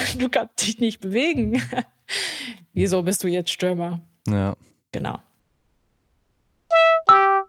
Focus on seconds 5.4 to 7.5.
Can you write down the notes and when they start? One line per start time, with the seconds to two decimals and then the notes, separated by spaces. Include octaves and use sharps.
6.71 E5
7.09 G4 E6